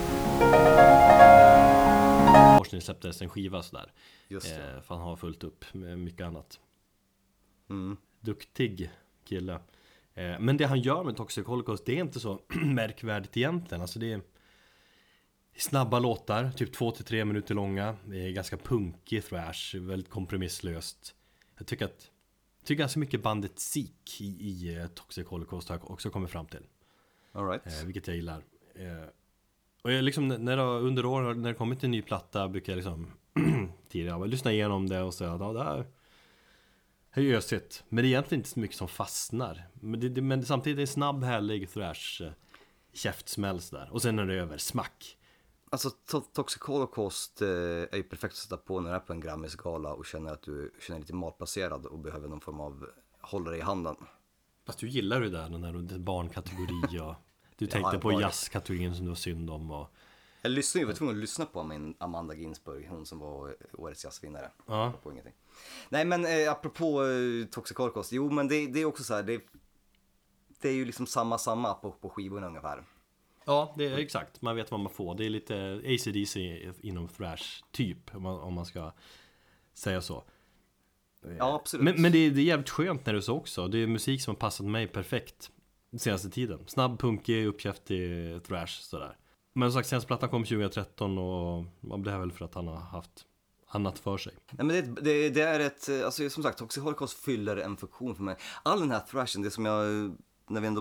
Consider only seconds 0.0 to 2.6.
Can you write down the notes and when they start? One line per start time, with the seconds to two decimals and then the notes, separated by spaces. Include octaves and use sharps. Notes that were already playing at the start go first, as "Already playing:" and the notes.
Already playing: F3 G#4
0.09 C#4
0.25 C#2
0.41 C#3 A#4
0.53 A#4 D#5
0.57 F3
0.65 A#4 D#5
0.73 C#4 C#5 F5
0.89 C#4 G#5
1.00 F5
1.06 G#2 D#5
1.19 G#2 C#5 F5
1.38 G#3
1.54 C#4
1.70 G#2
1.86 G#3
2.03 C#4
2.19 C#2
2.27 A#5
2.34 C#3 D#5 G#5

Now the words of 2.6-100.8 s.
år sedan det släpptes en skiva sådär Just det. eh, För han har fullt upp med mycket annat Mm. Duktig kille eh, Men det han gör med Toxic Holocaust det är inte så märkvärdigt egentligen Alltså det är Snabba låtar, typ 2-3 minuter långa Det är ganska punkig thrash, väldigt kompromisslöst Jag tycker att jag tycker ganska mycket bandet Seek i, i eh, Toxic Holocaust har jag också kommit fram till All right. Eh, vilket jag gillar. Eh, och jag liksom, när det, under år, när det kommit en ny platta brukar jag liksom tidigare lyssna igenom det och säga ja, det här är ju ösigt. Men det är egentligen inte så mycket som fastnar. Men, det, det, men samtidigt är det snabb, härlig thrash eh, käftsmäll där. Och sen är det över, smack. Alltså to- Toxic Holocaust eh, är ju perfekt att sätta på när du är på en Grammisgala och känner att du känner dig lite malplacerad och behöver någon form av hållare i handen. Fast du gillar ju det där, den där barnkategori och du tänkte jag på jazzkategorin som du var synd om och Jag lyssnade ju, var tvungen att lyssna på min Amanda Ginsburg, hon som var årets jazzvinnare. Ja. På ingenting. Nej men eh, apropå eh, Toxic Holocaust, jo men det, det är också så här, det, det är ju liksom samma samma på, på skivorna ungefär. Ja, det är exakt. Man vet vad man får. Det är lite ACDC inom thrash typ, om man, om man ska säga så. Ja absolut. Men, men det, är, det är jävligt skönt när det är så också. Det är musik som har passat mig perfekt senaste tiden. Snabb, punkig, uppkäftig thrash sådär. Men som sagt, senaste plattan kom 2013 och det är väl för att han har haft annat för sig. Nej men det, det, det är ett, eh, alltså som sagt, Toxic Holocaust fyller en funktion för mig. All den här thrashen, det som jag, när vi ändå